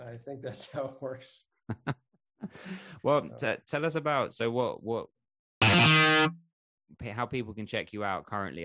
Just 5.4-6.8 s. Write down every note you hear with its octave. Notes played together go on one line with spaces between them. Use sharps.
A2
G2
F3
A#2
D#3